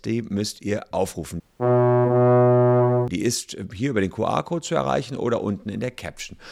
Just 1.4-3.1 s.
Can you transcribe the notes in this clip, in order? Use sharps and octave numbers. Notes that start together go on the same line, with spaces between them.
B2
B2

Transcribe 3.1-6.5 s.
Die ist hier über den QR-Code zu erreichen oder unten in der Caption.